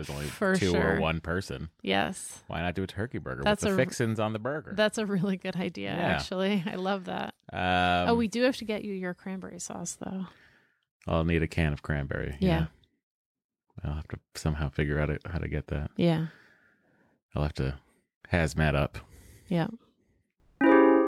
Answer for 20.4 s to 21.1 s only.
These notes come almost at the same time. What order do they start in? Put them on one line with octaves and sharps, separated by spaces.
C#4 E4 C5 G#4 G4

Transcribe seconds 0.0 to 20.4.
There's only For two sure. or one person. yes Why not do a turkey burger That's with the a- fixins on the burger? that's a really good idea Yeah. actually i love that um, oh, we do have to get you your cranberry sauce, though. I'll need a can of cranberry. Yeah. I'll have to somehow figure out how to get that. Yeah. I'll have to hazmat up Yeah.